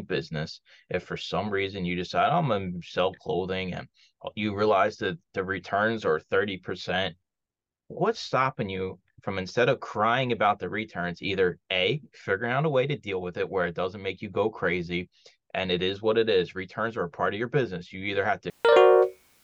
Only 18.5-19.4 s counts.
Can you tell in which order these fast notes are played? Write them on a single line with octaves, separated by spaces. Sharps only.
A#4 D5 C5 F#4